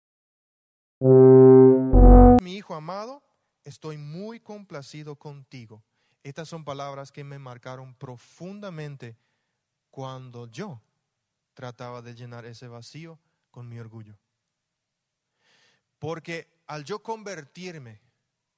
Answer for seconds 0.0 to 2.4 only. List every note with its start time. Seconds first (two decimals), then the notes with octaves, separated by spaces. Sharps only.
1.02 C3
1.93 F#1 B3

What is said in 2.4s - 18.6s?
mi hijo amado, estoy muy complacido contigo. Estas son palabras que me marcaron profundamente cuando yo trataba de llenar ese vacío con mi orgullo. Porque al yo convertirme